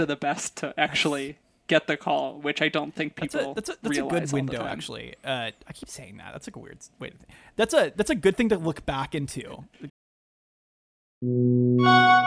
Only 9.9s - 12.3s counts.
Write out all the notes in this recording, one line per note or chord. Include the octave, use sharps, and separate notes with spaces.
B2
F#5 C#6